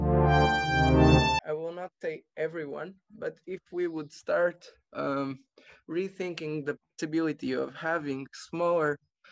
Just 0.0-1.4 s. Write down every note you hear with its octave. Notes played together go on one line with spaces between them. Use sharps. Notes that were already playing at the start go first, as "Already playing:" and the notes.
Already playing: D2 D3 F3
G5
D2 C3 D#3
A5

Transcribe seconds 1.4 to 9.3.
I, will not say everyone, but if we would start um, rethinking the possibility of having smaller,